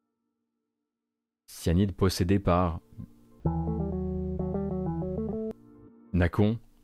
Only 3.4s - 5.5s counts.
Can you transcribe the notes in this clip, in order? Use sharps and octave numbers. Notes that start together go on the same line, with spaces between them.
D#2 E3
A3
G3
F#3
D#2 F#3
G3
F#3
E3
F#3
A3
G3
A3